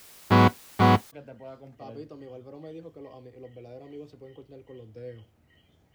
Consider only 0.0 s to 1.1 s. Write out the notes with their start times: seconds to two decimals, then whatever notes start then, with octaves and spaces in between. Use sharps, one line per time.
0.30 G#2 F#3 B3
0.79 G#2 F#3 B3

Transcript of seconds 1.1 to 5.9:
que te pueda comprar. Papito, mi barbero me dijo que los, los verdaderos amigos se pueden cortar con los dedos.